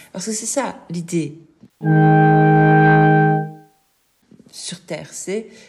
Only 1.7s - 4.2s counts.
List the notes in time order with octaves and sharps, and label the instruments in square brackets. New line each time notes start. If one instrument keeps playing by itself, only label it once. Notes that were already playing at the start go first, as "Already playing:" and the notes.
[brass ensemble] D#3 G#3 G5